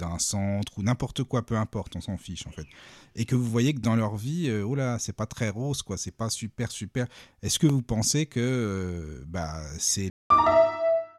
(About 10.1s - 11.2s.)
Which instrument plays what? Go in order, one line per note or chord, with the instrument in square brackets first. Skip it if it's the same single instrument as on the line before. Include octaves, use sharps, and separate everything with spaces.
[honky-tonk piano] D6
A#5
E5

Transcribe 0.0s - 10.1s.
d'un centre ou n'importe quoi, peu importe, on s'en fiche en fait. Et que vous voyez que dans leur vie, euh, oh là, c'est pas très rose, quoi, c'est pas super, super. Est-ce que vous pensez que euh, bah, c'est